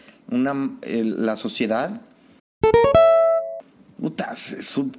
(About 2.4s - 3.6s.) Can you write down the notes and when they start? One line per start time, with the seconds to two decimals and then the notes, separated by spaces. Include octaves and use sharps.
2.64 A4
2.74 A#4
2.84 C#5
2.95 E5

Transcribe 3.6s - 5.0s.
puta, es,